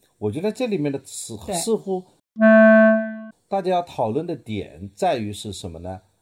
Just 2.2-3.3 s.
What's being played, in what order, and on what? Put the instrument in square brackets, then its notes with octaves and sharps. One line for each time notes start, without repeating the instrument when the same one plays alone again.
[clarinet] A3